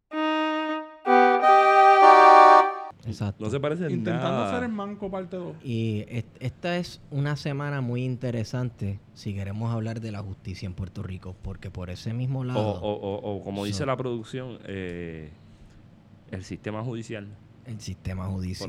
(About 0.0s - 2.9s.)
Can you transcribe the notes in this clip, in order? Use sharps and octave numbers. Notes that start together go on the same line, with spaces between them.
D#4
B3 G4
G4 D#5 G5
D#4 F#4 D5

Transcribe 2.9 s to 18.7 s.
Exacto. No se parece en Intentando nada. hacer el manco parte 2. Y est- esta es una semana muy interesante si queremos hablar de la justicia en Puerto Rico, porque por ese mismo O, lado, o, o, o como dice So- la producción, eh, el sistema judicial. el sistema judicial.